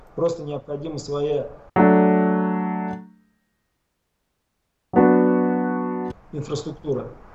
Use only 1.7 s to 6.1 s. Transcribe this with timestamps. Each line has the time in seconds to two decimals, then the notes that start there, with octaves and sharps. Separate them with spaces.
1.76 F#3 A3 D4
4.93 F#3 B3 D4 F#4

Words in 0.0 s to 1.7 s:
просто необходима своя